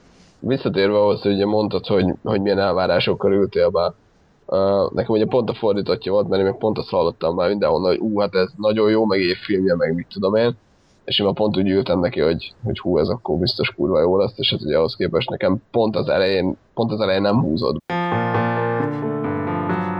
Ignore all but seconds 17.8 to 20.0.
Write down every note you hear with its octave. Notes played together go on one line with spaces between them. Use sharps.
F3
A#2
A#2
A#3
D3
A3
G2
F3
F#3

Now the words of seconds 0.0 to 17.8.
visszatérve ahhoz, hogy ugye mondtad, hogy, hogy milyen elvárásokkal ültél be, Uh, nekem ugye pont a fordítottja volt, mert én meg pont azt hallottam már mindenhonnan, hogy ú, hát ez nagyon jó, meg évfilmje, meg mit tudom én és én már pont úgy ültem neki, hogy, hogy hú, ez akkor biztos kurva jó lesz, és hát ugye ahhoz képest nekem pont az elején, pont az elején nem húzott